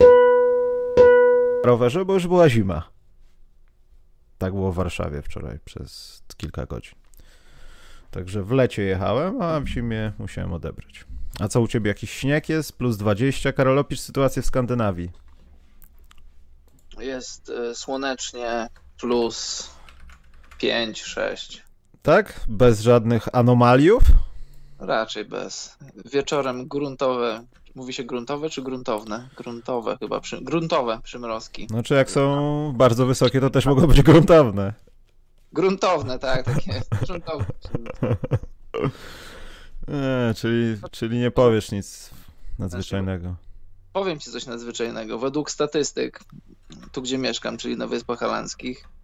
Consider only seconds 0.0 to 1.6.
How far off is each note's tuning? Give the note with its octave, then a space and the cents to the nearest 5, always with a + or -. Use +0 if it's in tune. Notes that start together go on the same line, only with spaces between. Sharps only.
B4 -5
B4 -10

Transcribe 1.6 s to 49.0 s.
rowerze, bo już była zima. Tak było w Warszawie wczoraj przez kilka godzin. Także w lecie jechałem, a w zimie musiałem odebrać. A co u ciebie, jakiś śnieg jest? Plus 20? Karol, opisz sytuację w Skandynawii. Jest y, słonecznie plus 5, 6. Tak? Bez żadnych anomaliów? Raczej bez. Wieczorem gruntowe. Mówi się gruntowe czy gruntowne? Gruntowe chyba. Przy, gruntowe przymrozki. Znaczy, jak są bardzo wysokie, to też mogą być gruntowne. Gruntowne, tak, tak jest. Gruntowe. E, czyli, czyli nie powiesz nic nadzwyczajnego. Powiem ci coś nadzwyczajnego. Według statystyk, tu gdzie mieszkam, czyli na Wyspach Holandzkich,